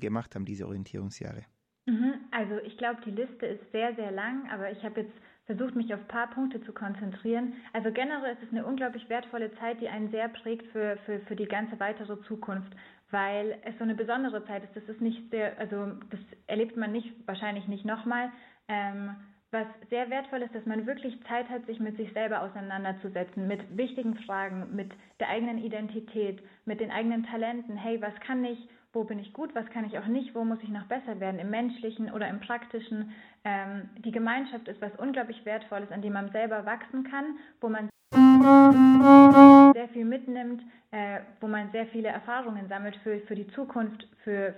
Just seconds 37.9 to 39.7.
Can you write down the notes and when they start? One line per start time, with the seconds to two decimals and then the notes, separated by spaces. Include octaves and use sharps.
38.14 C4
38.44 C#4
38.74 C4
39.04 C#4
39.34 C#4